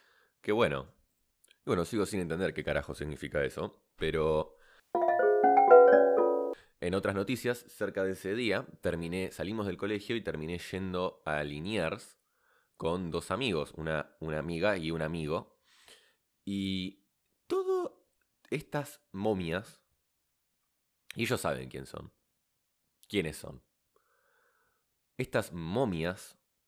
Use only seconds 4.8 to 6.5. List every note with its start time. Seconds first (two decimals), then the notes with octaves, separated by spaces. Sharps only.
4.95 F4 F5
5.02 E5
5.08 D#5 F5
5.19 G#4 C5
5.44 C#4 F#5
5.57 G5
5.68 F#4 B4 E5 F#5
5.88 C#5
5.92 C#4 D5
6.17 F4 A4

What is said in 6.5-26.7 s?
en otras noticias, cerca de ese día, terminé, salimos del colegio y terminé yendo a Liniers con dos amigos, una, una amiga y un amigo. Y todas estas momias, y ellos saben quién son. ¿Quiénes son? Estas momias